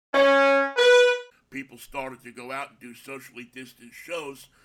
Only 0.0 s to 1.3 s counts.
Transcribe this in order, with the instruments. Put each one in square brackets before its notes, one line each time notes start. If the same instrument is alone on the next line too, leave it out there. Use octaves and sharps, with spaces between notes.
[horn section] C#4
B4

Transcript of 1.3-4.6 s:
people started to go out and do socially distanced shows.